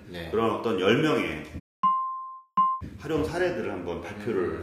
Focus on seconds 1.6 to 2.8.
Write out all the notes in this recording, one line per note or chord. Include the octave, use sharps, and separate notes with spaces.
C6
C6